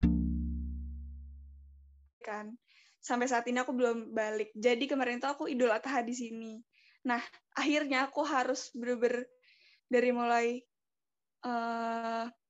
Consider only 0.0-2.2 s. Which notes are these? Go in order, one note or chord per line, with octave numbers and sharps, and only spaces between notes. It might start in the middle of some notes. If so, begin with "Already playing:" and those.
C#2 F3 A#3 D4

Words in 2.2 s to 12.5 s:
kan sampai saat ini aku belum balik jadi kemarin tuh aku idul adha di sini nah akhirnya aku harus bener-bener dari mulai uh,